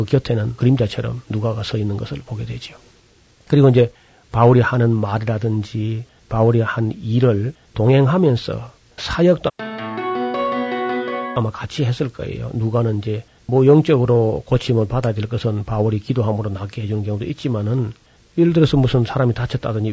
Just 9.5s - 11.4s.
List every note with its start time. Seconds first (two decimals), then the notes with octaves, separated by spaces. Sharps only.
9.59 A3
9.78 A2
9.97 F#4
10.15 B3
10.34 C#5
10.52 B3
10.71 F#4
10.89 B3
11.08 C#5